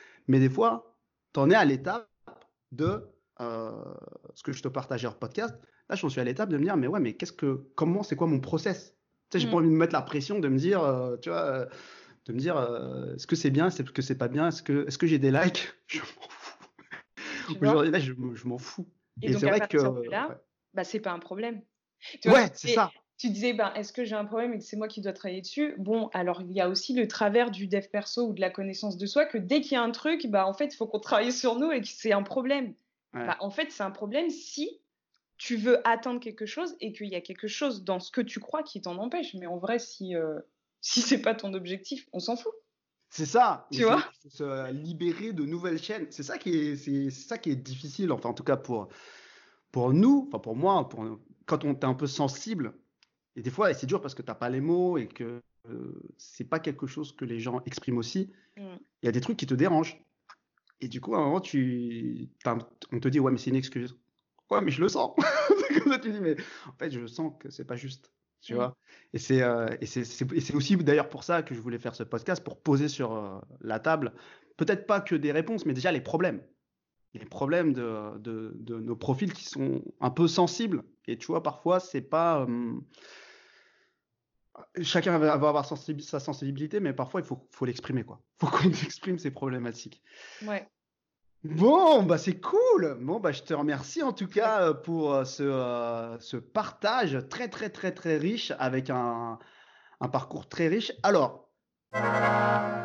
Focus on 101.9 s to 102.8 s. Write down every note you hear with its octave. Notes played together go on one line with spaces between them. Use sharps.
A#2 G#3 C5 E5
A#4 C#5
C5 E5
C#5 F5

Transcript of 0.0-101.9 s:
Mais des fois, t'en es à l'étape de euh, ce que je te partage en podcast. Là, j'en suis à l'étape de me dire, mais ouais, mais qu'est-ce que, comment, c'est quoi mon process? Tu sais, j'ai pas mm. envie de me mettre la pression de me dire, euh, tu vois, euh, de me dire, euh, est-ce que c'est bien, est-ce que c'est pas bien, est-ce que, est-ce que j'ai des likes? Je m'en fous. Aujourd'hui, là, je, je m'en fous. Et, c'est vrai que, là, bah, c'est pas un problème ouais, c'est ça. Tu disais, ben, est-ce que j'ai un problème et que c'est moi qui dois travailler dessus? Bon, alors il y a aussi le travers du dev perso ou de la connaissance de soi que dès qu'il y a un truc, bah, en fait, il faut qu'on travaille sur nous et que c'est un problème. Bah, en fait, c'est un problème si tu veux atteindre quelque chose et qu'il y a quelque chose dans ce que tu crois qui t'en empêche. Mais en vrai, si, euh, si c'est pas ton objectif, on s'en fout. C'est ça. Tu vois? se libérer de nouvelles chaînes. C'est ça qui est, c'est ça qui est difficile, enfin, en tout cas pour, pour nous, enfin, pour moi, pour, quand on est un peu sensible, et des fois, c'est dur parce que t'as pas les mots et que euh, c'est pas quelque chose que les gens expriment aussi. Mm. Il y a des trucs qui te dérangent. Et du coup, à un moment, tu, on te dit, ouais, mais c'est une excuse. Ouais, mais je le sens. comme ça, tu dis, mais en fait, je sens que c'est pas juste. Tu vois. Et c'est, euh, et c'est, aussi d'ailleurs pour ça que je voulais faire ce podcast, pour poser sur euh, la table, peut-être pas que des réponses, mais déjà les problèmes les problèmes de, de, de, nos profils qui sont un peu sensibles. Et tu vois, parfois, c'est pas. Euh, chacun va avoir sa sensibilité, mais parfois, il faut, faut l'exprimer, quoi. faut qu'on exprime ces problématiques. Ouais. Bon, bah c'est cool. Bon, bah je te remercie en tout cas euh, pour euh, ce, ce partage très très très très riche avec un, un parcours très riche. Alors,